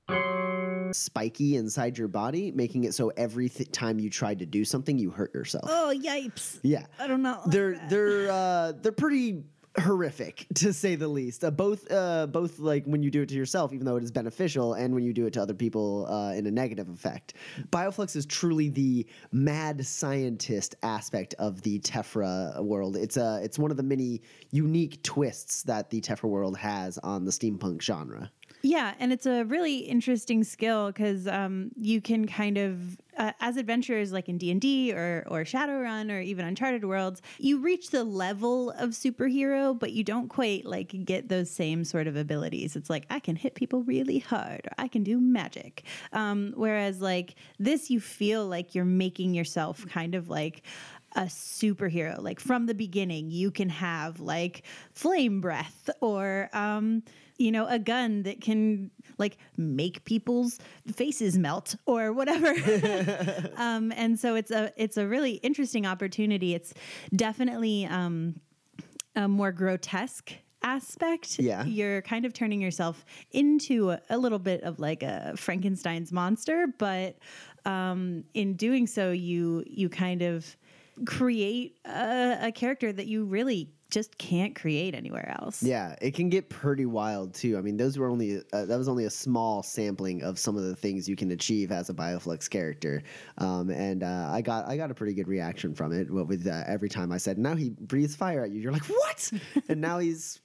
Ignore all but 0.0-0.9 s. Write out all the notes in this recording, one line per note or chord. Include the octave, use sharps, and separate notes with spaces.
F#3 G4 C#5 F#5 C6